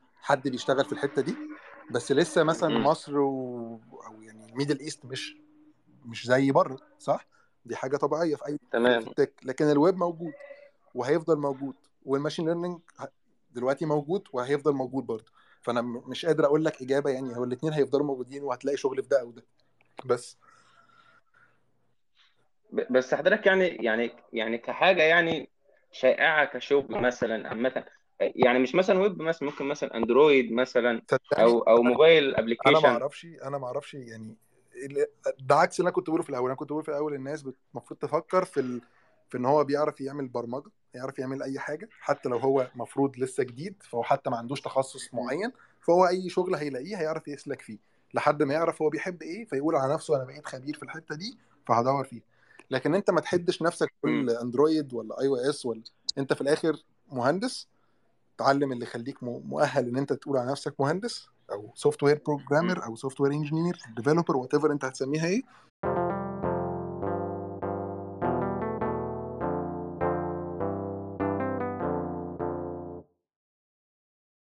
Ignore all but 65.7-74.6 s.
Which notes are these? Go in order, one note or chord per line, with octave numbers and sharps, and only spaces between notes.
F2 C3 F3 G3
F3
G3
F2 C3 F3
G2 F3
G2 F3
E2 B2 F3
G3
A3
E2 B2 A3
F2 D3 F3
F2 D3 F3 C4
G2 E3
G2 E3 D4
C4
B3
F2 D3 F3
F2 D3 F3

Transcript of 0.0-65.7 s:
حد بيشتغل في الحتة دي. بس لسه مثلا امم مصر و... أو يعني ال Middle East مش مش زي بره صح؟ دي حاجة طبيعية في أي تمام. ال tech لكن الويب موجود وهيفضل موجود وال machine learning دلوقتي موجود وهيفضل موجود برضه. فأنا مش قادر أقول لك إجابة يعني هو الاثنين هيفضلوا موجودين وهتلاقي شغل في ده أو ده. بس بس حضرتك يعني يعني يعني كحاجة يعني شائعة كشغل مثلا عامة يعني مش مثلا ويب مثلا ممكن مثلا Android مثلا أو أو موبايل أنا ما ابلكيشن أعرفش أنا ما أعرفش يعني ال- ده عكس اللي أنا كنت بقوله في الأول. أنا كنت بقول في الأول الناس المفروض تفكر في ال... في إن هو بيعرف يعمل برمجة يعرف يعمل أي حاجة حتى لو هو مفروض لسه جديد فهو حتى ما عندوش تخصص معين فهو أي شغل هيلاقيه هيعرف يسلك فيه. لحد ما يعرف هو بيحب إيه فيقول على نفسه أنا بقيت خبير في الحتة دي فهدور فيه لكن انت ما تحدش نفسك كل Android ولا iOS ولا انت في الآخر مهندس تعلم اللي يخليك مؤهل ان انت تقول على نفسك مهندس أو software programmer أو software engineer developer whatever انت هتسميها إيه